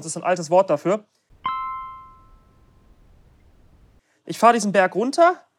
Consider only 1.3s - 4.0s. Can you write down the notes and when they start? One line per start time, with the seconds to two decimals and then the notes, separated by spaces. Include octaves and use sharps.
1.46 C6 E6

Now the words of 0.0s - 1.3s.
das ist ein altes Wort dafür.